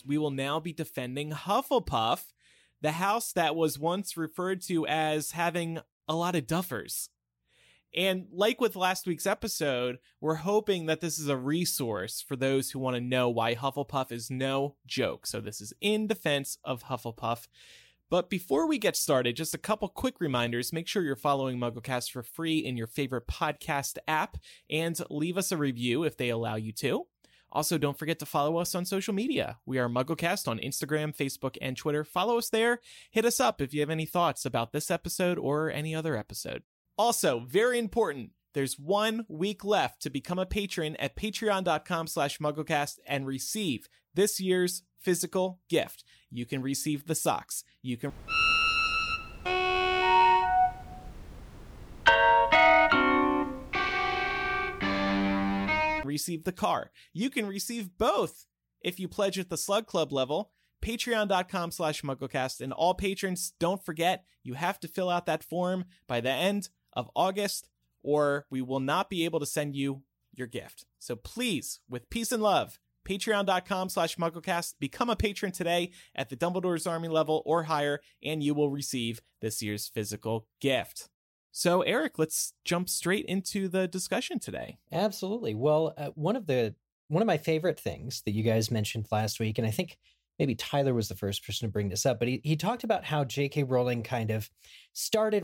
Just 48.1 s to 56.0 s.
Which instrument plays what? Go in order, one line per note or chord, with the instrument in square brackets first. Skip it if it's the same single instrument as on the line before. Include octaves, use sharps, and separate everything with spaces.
[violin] E6 F6
[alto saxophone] F#4
[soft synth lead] A#5
F#5
[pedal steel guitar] A#4 C#5 E5 A#5 G6
D#4 E5 F#5
C4 D4 F#4 F6
[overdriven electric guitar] F#4 G4
G2 D5
D#4